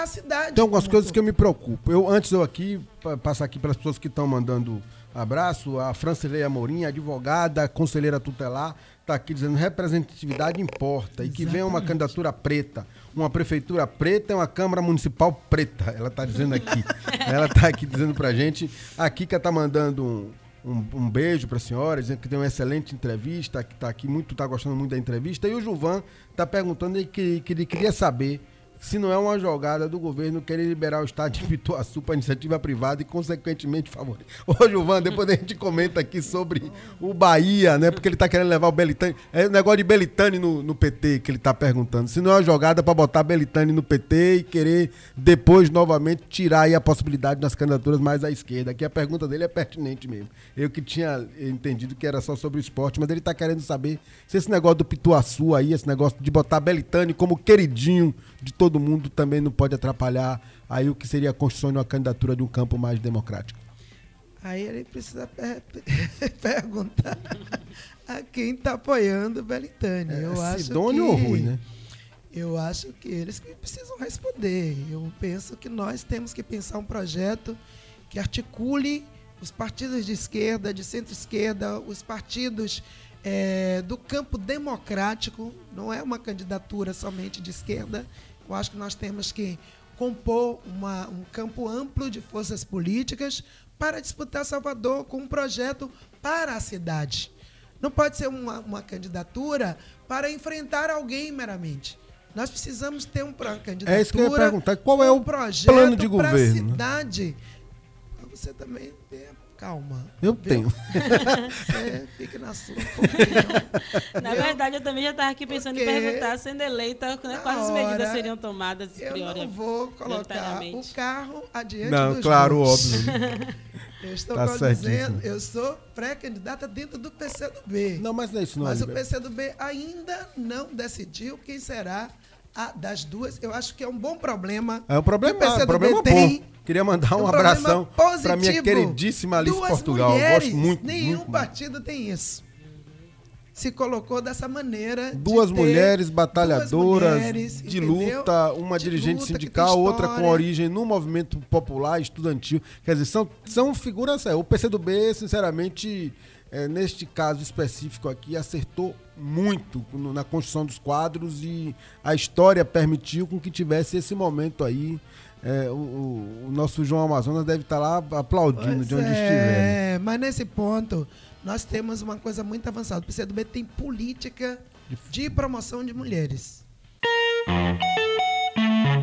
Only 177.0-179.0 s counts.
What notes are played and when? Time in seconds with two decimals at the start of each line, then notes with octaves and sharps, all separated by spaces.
177.05 A#4
177.48 F2
177.82 F#5
177.97 A4
178.19 F#5
178.57 A3
178.84 C#3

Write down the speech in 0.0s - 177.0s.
a cidade. Tem algumas coisas que eu me preocupo. Eu, antes eu aqui, pa- passar aqui para as pessoas que estão mandando Abraço a Francileia Amorim, advogada, conselheira tutelar, está aqui dizendo representatividade importa e que venha uma candidatura preta, uma prefeitura preta e uma Câmara Municipal preta. Ela está dizendo aqui. Ela está aqui dizendo pra gente. A Kika está mandando um, um, um beijo para a senhora, dizendo que tem uma excelente entrevista, que está aqui muito, está gostando muito da entrevista. E o Juvan está perguntando que, que ele queria saber se não é uma jogada do governo querer liberar o estado de Pituaçu para iniciativa privada e, consequentemente, favorecer. Ô, Gilvan, depois a gente comenta aqui sobre o Bahia, né? Porque ele está querendo levar o Belitani. É o negócio de Belitani no, no PT que ele está perguntando. Se não é uma jogada para botar Belitani no PT e querer depois, novamente, tirar aí a possibilidade das candidaturas mais à esquerda. Aqui a pergunta dele é pertinente mesmo. Eu que tinha entendido que era só sobre o esporte, mas ele está querendo saber se esse negócio do Pituaçu aí, esse negócio de botar Belitani como queridinho de todo todo mundo também não pode atrapalhar aí o que seria a construção de uma candidatura de um campo mais democrático? Aí ele precisa per perguntar a quem está apoiando o Belitani. É, eu acho Sidônio que, ou Rui, né? Eu acho que eles que precisam responder. Eu penso que nós temos que pensar um projeto que articule os partidos de esquerda, de centro-esquerda, os partidos é, do campo democrático. Não é uma candidatura somente de esquerda, eu acho que nós temos que compor uma, um campo amplo de forças políticas para disputar Salvador com um projeto para a cidade. Não pode ser uma, uma candidatura para enfrentar alguém meramente. Nós precisamos ter um uma candidatura. É isso que eu ia perguntar. Qual é o projeto plano de governo? Para a cidade. Você também tem calma. Eu tenho. é, fique na sua. na verdade, eu também já estava aqui pensando Porque em perguntar, sendo eleita, né, quais as medidas seriam tomadas Eu não vou colocar o carro adiante Não, dos claro, óbvio. eu estou tá dizendo, eu sou pré-candidata dentro do PCdoB. Não, mas não é isso não. Mas o PCdoB ainda não decidiu quem será a das duas. Eu acho que é um bom problema. É um problema, um problema tem, bom Queria mandar um, um abração para minha queridíssima Alice Duas Portugal. Mulheres, gosto muito. Nenhum muito, partido tem isso. Se colocou dessa maneira. Duas mulheres batalhadoras duas mulheres, de entendeu? luta, uma de dirigente luta, sindical, outra com origem no movimento popular, estudantil. Quer dizer, são, são figuras. É, o PCdoB, sinceramente, é, neste caso específico aqui, acertou muito na construção dos quadros e a história permitiu com que tivesse esse momento aí é, o, o, nosso João Amazonas deve estar lá aplaudindo pois de onde é, estiver. É, mas nesse ponto, nós temos uma coisa muito avançada. O PCdoB tem política de promoção de mulheres.